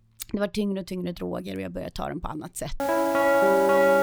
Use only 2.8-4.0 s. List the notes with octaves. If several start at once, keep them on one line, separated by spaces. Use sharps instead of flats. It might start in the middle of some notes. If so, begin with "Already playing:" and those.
Already playing: C#4
E4
C#4
G3
C#4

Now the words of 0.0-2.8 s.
det var tyngre och tyngre droger och jag började ta dem på annat sätt.